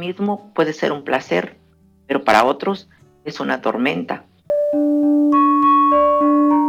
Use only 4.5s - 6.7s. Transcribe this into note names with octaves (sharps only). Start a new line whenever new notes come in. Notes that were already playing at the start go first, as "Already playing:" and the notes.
Already playing: D5
D4
D4
C#6
C#6
D5
D4
A#5